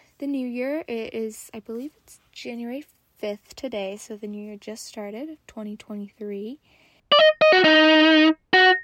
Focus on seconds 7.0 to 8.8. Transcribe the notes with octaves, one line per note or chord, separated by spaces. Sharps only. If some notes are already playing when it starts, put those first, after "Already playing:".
D5
D#5
D#5
F#4
D#4
F#4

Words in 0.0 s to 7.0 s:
the new year, it is, I believe it's January 5th today, so the new year just started, 2023.